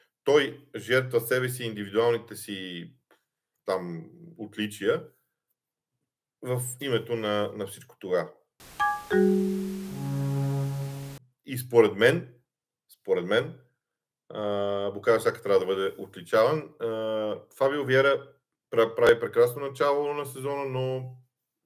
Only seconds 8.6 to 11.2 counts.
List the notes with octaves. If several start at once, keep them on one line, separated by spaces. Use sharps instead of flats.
G#5 D6 G#6
G3 F#4 G#4
C#3